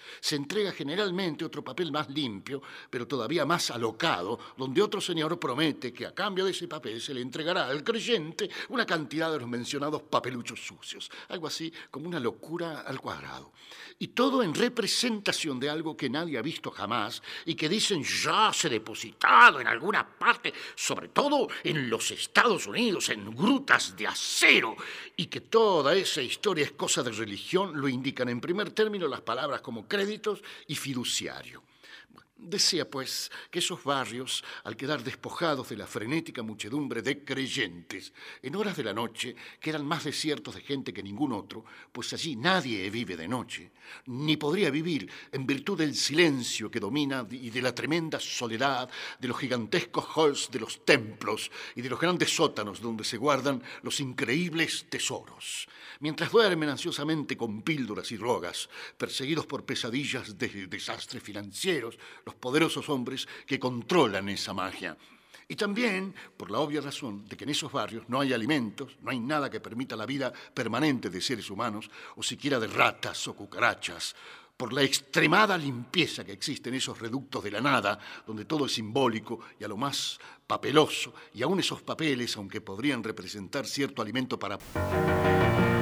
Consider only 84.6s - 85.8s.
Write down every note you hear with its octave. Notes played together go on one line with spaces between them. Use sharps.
F#1
F#2 D#3
F#1
F#2 D#3
A#1
F3 A#3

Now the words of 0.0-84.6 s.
se entrega generalmente otro papel más limpio, pero todavía más alocado, donde otro señor promete que a cambio de ese papel se le entregará al creyente una cantidad de los mencionados papeluchos sucios, algo así como una locura al cuadrado. Y todo en representación de algo que nadie ha visto jamás y que dicen ya se depositado en alguna parte, sobre todo en los Estados Unidos, en grutas de acero, y que toda esa historia es cosa de religión, lo indican en primer término las palabras como créditos y fiduciario. Decía, pues, que esos barrios, al quedar despojados de la frenética muchedumbre de creyentes, en horas de la noche, que eran más desiertos de gente que ningún otro, pues allí nadie vive de noche, ni podría vivir en virtud del silencio que domina y de la tremenda soledad de los gigantescos halls de los templos y de los grandes sótanos donde se guardan los increíbles tesoros. Mientras duermen ansiosamente con píldoras y drogas, perseguidos por pesadillas de desastres financieros, los poderosos hombres que controlan esa magia. Y también por la obvia razón de que en esos barrios no hay alimentos, no hay nada que permita la vida permanente de seres humanos, o siquiera de ratas o cucarachas, por la extremada limpieza que existe en esos reductos de la nada, donde todo es simbólico y a lo más papeloso, y aún esos papeles, aunque podrían representar cierto alimento para